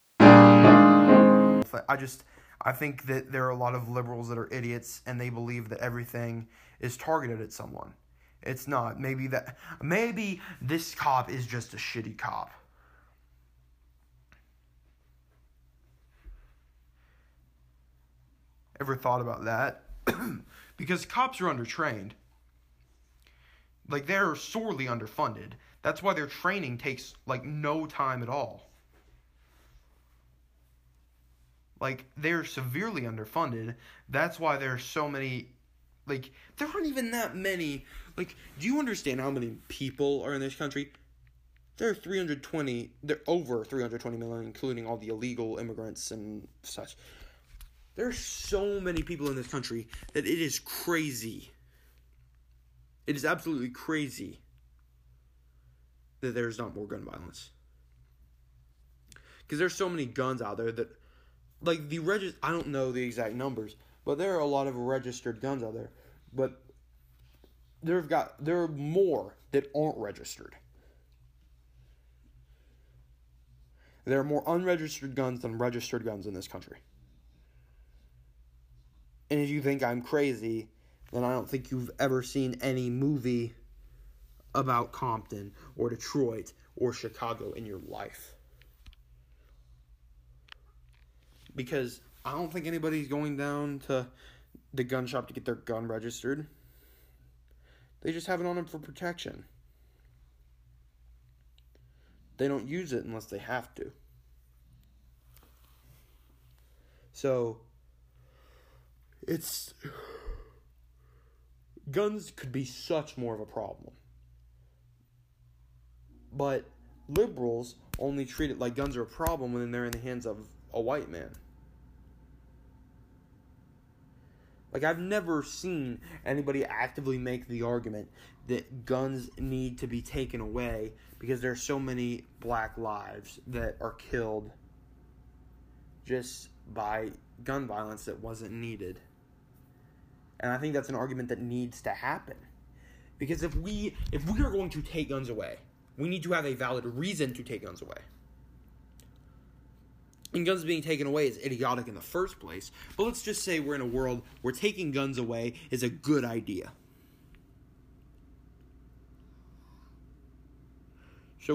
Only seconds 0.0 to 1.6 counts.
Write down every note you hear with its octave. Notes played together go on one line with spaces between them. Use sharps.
A#2 G3 D4 G#4
D#3 G#3 D4 F4 G#4
D#3 G#3 C4